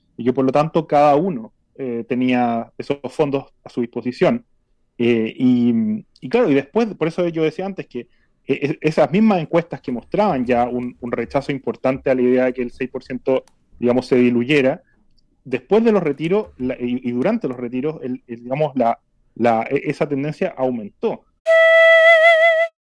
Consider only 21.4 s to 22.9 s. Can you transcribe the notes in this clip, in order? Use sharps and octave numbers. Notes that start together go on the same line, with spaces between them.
E5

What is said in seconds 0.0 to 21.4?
y que por lo tanto cada uno eh, tenía esos fondos a su disposición. Y, claro, y después, por eso yo decía antes que esas mismas encuestas que mostraban ya un, rechazo importante a la idea de que el 6% digamos, se diluyera, después de los retiros y, durante los retiros, digamos, la, la, e, esa tendencia aumentó.